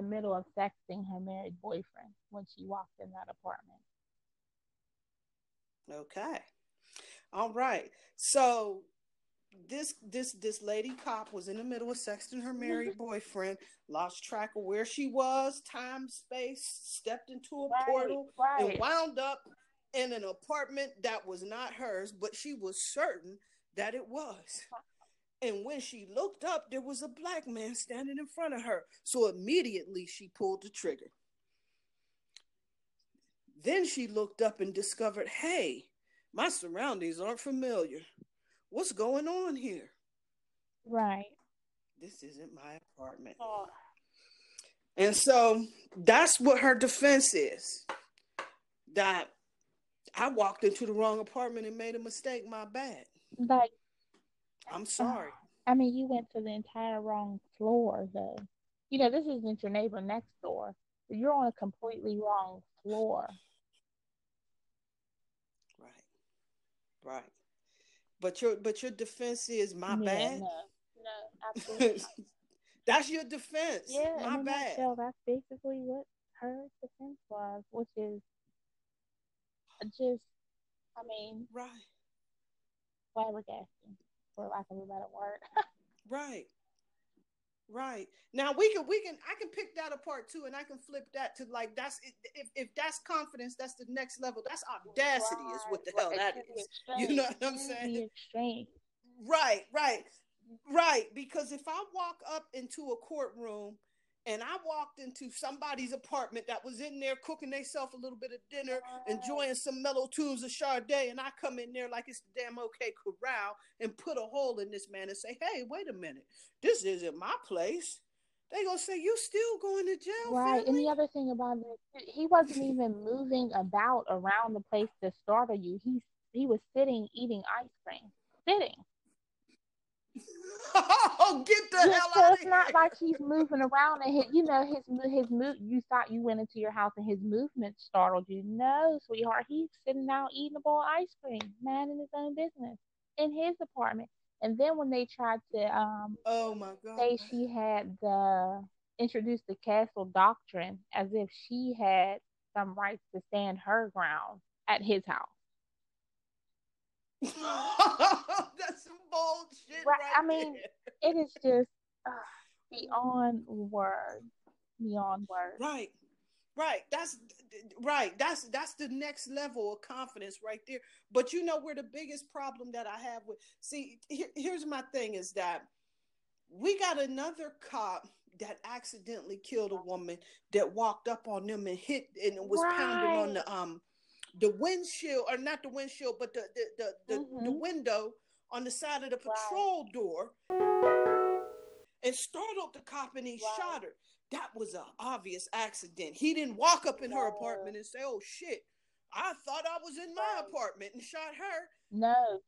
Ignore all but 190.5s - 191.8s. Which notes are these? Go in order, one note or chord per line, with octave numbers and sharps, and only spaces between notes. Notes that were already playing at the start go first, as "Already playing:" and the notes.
Already playing: F#4
G#4
B4 D#5
A4